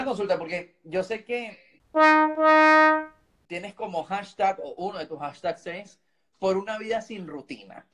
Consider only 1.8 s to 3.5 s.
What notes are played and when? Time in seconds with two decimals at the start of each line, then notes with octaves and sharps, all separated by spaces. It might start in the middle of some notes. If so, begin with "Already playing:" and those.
1.96 D#4
2.37 D#4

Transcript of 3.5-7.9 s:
tienes como hashtag, o uno de tus hashtags es, por una vida sin rutina.